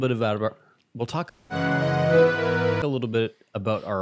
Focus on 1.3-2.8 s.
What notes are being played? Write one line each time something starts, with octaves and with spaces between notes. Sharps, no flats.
F#2 C#3 E3 G#3 F#5
D#5
G#2 E3 B3 E4 B4
A#4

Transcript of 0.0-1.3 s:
bit about our, we'll talk